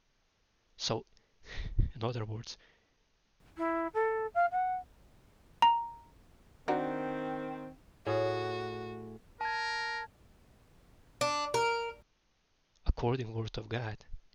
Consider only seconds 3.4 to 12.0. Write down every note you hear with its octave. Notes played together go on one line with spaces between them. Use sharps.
E4
A4
F5
F#5
A#5
D#3 C4 D4 F#4 A#4
A2 F#4 G#4
A#4 A5 G#6
D4
A#4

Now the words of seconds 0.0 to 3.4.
So, in other words,